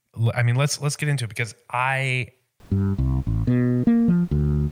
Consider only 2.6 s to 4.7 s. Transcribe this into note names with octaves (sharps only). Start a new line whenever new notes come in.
G2
C2
A1
B2
A#3
F3
D2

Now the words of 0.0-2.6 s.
I mean, let's let's get into it because I